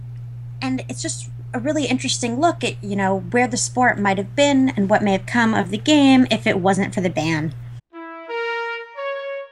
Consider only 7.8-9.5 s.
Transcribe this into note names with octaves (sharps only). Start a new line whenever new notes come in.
E4
A#4
C#5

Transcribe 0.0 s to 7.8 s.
and it's just a really interesting look at you know where the sport might have been and what may have come of the game if it wasn't for the ban.